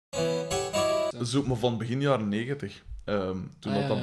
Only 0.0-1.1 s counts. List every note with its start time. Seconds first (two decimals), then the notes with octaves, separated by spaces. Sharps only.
0.13 E3 B3 C#4
0.51 G4 A4 C#5 F#5 G#5
0.73 D#4 E4 F#4 C#5 D5